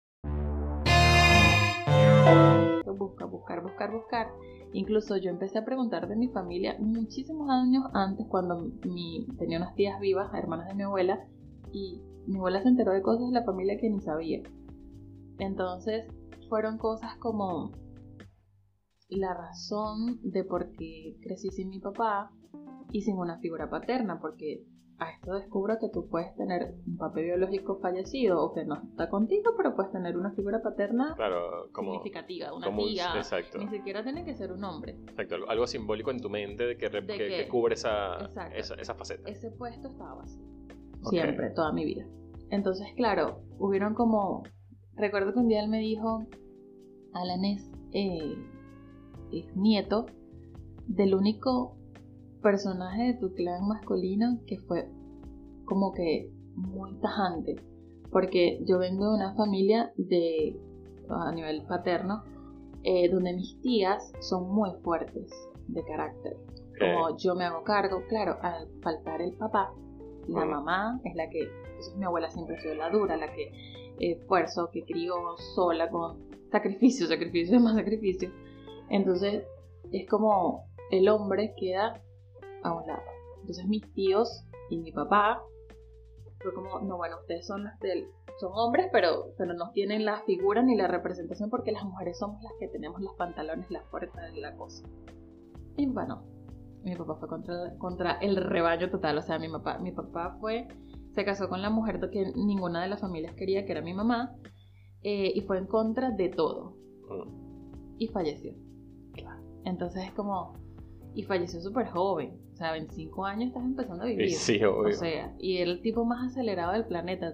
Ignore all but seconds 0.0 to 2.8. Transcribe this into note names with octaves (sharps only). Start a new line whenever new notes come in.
D2
D#2 A#2 F4 D#6
G#2
G#2 D3 C5
E4 B4 E5